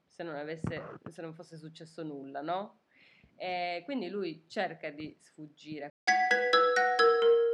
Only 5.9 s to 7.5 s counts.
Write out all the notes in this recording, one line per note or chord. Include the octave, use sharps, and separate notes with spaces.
F#5 G#6 B6
B4 G#6 B6
B4 E6 G#6
F#5 F#6 A#6
A#4 E6 G#6
A#4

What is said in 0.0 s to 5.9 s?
se non, avesse, se non fosse successo nulla, no? E quindi lui cerca di sfuggire a